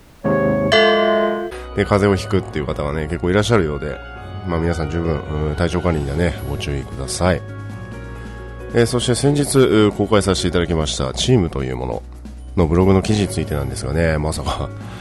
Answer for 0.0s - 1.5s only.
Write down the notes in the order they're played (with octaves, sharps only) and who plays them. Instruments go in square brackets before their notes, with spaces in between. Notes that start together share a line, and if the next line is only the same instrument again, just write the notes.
[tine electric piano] D#2 G#2 C3 [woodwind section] C#5
[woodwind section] F#2 G#3 [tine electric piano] F4 G6 [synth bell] A4 E5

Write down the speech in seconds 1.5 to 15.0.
で、風邪をひくっていう方がね、結構いらっしゃるようで、まあ、皆さん十分、体調管理にはね、ご注意ください。えー、そして先日公開させていただきましたチームというもののブログの記事についてなんですがね、まさか